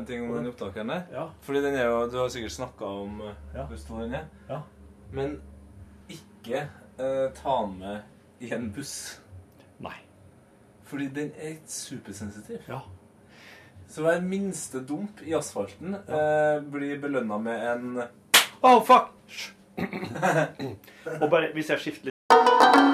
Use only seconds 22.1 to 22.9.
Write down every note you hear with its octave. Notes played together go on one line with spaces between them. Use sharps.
B3 A#4
B4
F3 B3 G4
C#4 F4 G4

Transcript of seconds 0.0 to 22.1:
en ting om den opptakeren der? Ja. Fordi den er jo, Du har sikkert snakka om uh, Ja. hvor stor den er. Ja. Men ikke eh, ta den med i en buss. Nei. Fordi den er supersensitiv. Ja. Så hver minste dump i asfalten eh, blir belønna med en Oh, fuck! Og bare, hvis jeg skifter